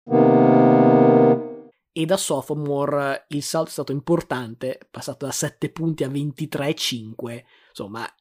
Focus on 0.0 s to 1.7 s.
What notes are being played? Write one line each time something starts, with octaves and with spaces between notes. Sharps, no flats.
C3 D#3 A#3 B3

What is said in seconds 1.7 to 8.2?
e da sophomore il salto è stato importante, passato da 7 punti a 23,5, insomma